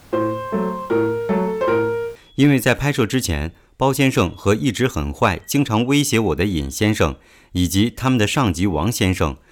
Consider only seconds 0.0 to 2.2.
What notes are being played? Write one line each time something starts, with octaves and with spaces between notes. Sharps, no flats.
A2 C5
F#3 A3
A2 A#4
F#3 A3 A4
C5
A2 A#4